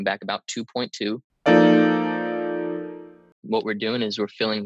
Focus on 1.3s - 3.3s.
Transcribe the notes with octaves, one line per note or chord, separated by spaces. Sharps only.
F3 A#3 D#4 A4 D5 F5